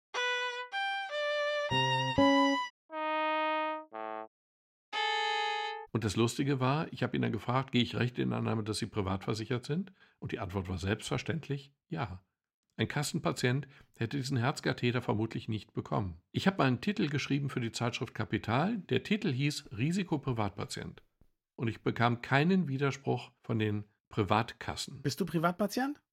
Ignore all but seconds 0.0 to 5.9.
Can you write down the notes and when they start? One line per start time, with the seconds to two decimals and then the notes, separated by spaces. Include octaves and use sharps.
0.14 B4
0.72 G5
1.11 D5
1.71 C3 C4 A#5
2.18 C#4 B5
2.92 D#4
3.93 A2
4.93 G#4 A4